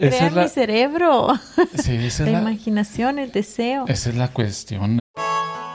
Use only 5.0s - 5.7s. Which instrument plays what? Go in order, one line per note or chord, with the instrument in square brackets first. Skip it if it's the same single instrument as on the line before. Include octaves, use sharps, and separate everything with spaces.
[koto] E3 [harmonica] A4 C#5
[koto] B3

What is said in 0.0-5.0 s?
crea es la- mi cerebro. Sí, esa La, es la, imaginación, el deseo. esa es la cuestión.